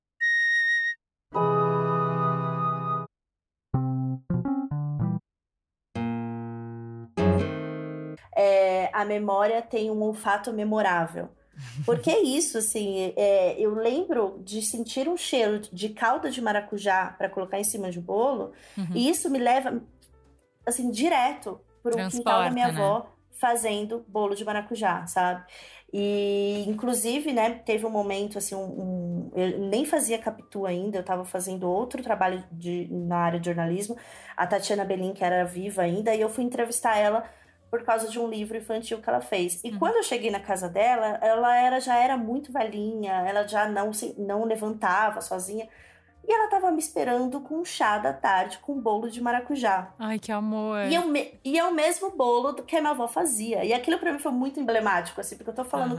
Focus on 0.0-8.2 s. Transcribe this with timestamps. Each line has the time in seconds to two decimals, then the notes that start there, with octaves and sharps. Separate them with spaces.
0.21 A#6
1.34 C3 E3 G#3 B5 D#6
3.74 C3 C4
4.30 B2 F3
4.45 C4 C#4
4.71 D3
4.99 A#2 E3 G3
5.95 A#2
7.17 F#2 F3 D#4 E4 G#4
7.38 D#3 A3 C4